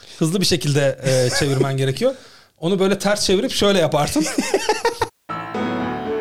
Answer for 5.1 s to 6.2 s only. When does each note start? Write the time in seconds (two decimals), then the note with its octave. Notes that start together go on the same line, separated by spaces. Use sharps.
5.29 A1 E6
5.54 A2 F#3 B3
5.80 D2
6.05 D3 A3